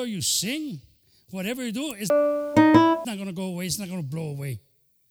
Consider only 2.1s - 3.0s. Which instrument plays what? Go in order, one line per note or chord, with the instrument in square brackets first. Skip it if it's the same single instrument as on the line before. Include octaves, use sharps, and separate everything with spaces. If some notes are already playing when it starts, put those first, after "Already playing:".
Already playing: [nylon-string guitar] D4
D#4
E4